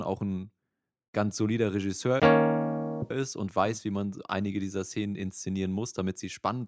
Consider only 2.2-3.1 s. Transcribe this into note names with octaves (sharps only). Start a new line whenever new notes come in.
D#3 A#3 C#4 C#5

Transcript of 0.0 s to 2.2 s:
auch ein ganz solider Regisseur